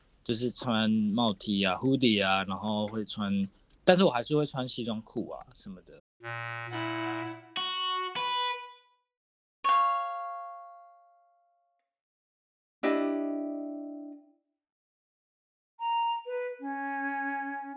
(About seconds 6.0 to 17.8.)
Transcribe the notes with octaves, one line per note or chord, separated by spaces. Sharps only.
A#2
A#2 E4 F#5
F#4
B4
C#5 F5
D4 E4 G4 D#5
A#5
B4
C#4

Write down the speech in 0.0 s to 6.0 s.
就是穿帽 T 啊、hoodie 啊，然后会穿，但是我还是会穿西装裤啊什么的。